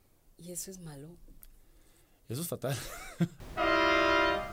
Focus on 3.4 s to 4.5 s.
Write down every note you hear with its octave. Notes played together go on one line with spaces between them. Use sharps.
G3 E4 F4 D5 D#5 F5